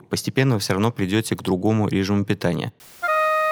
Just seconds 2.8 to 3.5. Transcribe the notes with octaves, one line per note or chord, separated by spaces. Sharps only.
F5
D#5